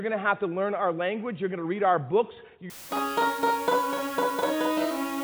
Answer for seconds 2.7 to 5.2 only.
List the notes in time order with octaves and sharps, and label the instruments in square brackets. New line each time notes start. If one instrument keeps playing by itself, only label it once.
[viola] C#4 [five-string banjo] G#4
[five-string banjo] A#4
[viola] C#4 [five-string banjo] A#4
[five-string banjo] B4
C#5
B4
B4
[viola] D#4 [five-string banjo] C#5
[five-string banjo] B4
E4
[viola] C#4